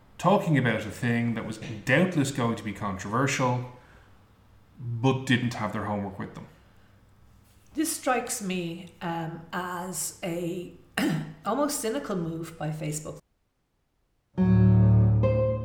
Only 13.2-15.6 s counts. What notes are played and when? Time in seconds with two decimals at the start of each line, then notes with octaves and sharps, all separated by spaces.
14.38 D2 A2 F#3
15.23 C5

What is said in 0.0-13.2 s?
talking about a thing that was doubtless going to be controversial, but didn't have their homework with them. This strikes me um, as a almost cynical move by Facebook.